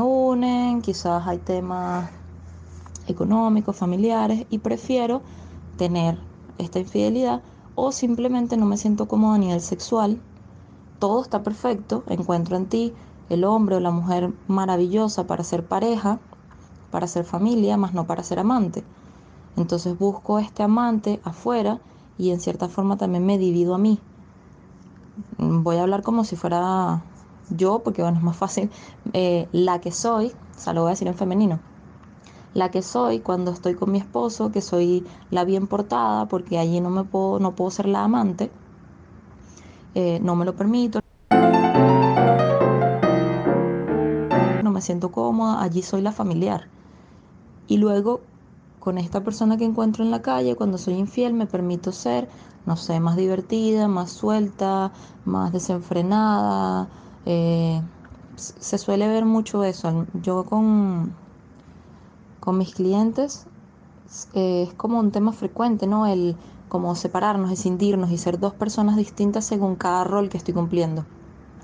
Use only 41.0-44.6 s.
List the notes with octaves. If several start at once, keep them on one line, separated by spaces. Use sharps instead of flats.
A2 F3 A3 C4 F#5
F5
A5
F#5
C3 F#3 A3 C4 A5
A#5
A5
C#2 C3 F#3 A#3 F#5
F5
D#5
C#5
C#2 C3 F#3 A3 C5
F5
C2 C3 F3 D#5
C#2 C#3 F3 A#3 C#4
D#2 D#3 A3
C#2 C3 F#3 A5